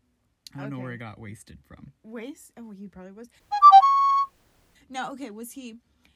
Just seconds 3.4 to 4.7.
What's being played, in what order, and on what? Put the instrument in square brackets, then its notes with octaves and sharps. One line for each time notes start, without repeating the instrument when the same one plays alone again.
[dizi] G#5
D6
G5
C#6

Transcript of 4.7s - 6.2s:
No, okay. Was he